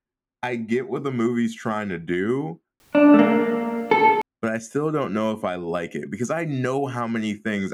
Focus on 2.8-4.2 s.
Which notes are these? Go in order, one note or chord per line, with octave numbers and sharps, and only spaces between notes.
D4
A3
A#3
A4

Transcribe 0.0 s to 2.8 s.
I get what the movie's trying to do,